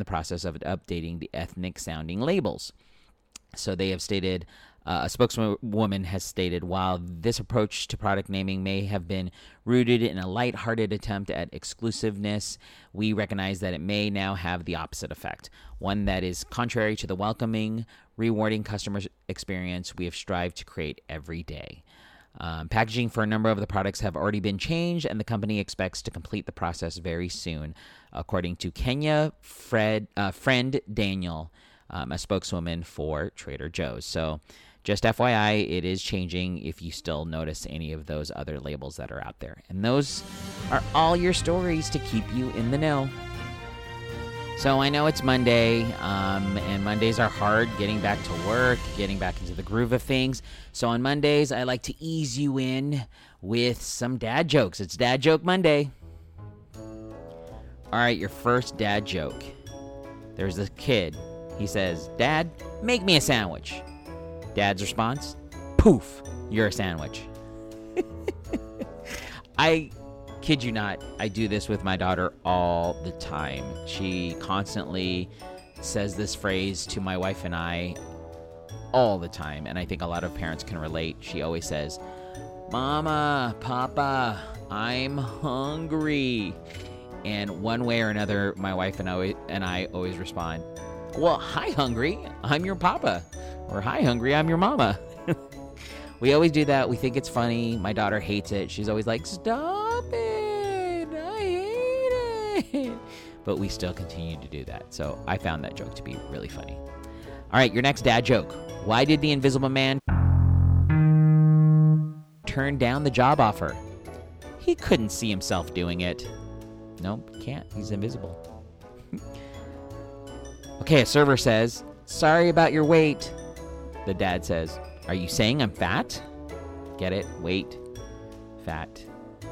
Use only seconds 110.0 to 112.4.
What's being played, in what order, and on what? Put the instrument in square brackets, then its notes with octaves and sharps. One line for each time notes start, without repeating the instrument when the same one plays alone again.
[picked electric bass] F1
D#3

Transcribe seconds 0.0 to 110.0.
process of updating the ethnic sounding labels. So they have stated uh, a spokeswoman has stated while this approach to product naming may have been rooted in a light-hearted attempt at exclusiveness, we recognize that it may now have the opposite effect, one that is contrary to the welcoming, rewarding customer experience we have strived to create every day. Um, packaging for a number of the products have already been changed, and the company expects to complete the process very soon, according to Kenya Fred uh, friend Daniel, um, a spokeswoman for Trader Joe's. So just FYI, it is changing if you still notice any of those other labels that are out there. And those are all your stories to keep you in the know. So I know it's Monday, um, and Mondays are hard getting back to work, getting back into the groove of things. So on Mondays, I like to ease you in with some dad jokes. It's Dad Joke Monday. All right, your first dad joke. There's this kid. He says, Dad, make me a sandwich. Dad's response, Poof, you're a sandwich. I kid you not, I do this with my daughter all the time. She constantly says this phrase to my wife and I all the time, and I think a lot of parents can relate. She always says, Mama, Papa, I'm hungry. And one way or another, my wife and I, and I always respond, Well, hi, hungry. I'm your papa. Or hi, hungry. I'm your mama. we always do that. We think it's funny. My daughter hates it. She's always like, Stop it. I hate it. But we still continue to do that. So I found that joke to be really funny. All right, your next dad joke. Why did the invisible man